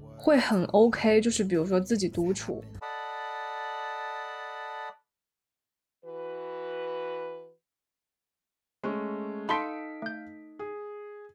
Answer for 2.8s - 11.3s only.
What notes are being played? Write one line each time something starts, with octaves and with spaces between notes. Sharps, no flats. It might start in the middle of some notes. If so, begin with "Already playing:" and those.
A4 D5 D#5 F#5 A5 B5
E3 F#4 B4
G#3 A3 C#4
D#4 A4 F5 B5 C6 B6 D7
A3 G6
G#4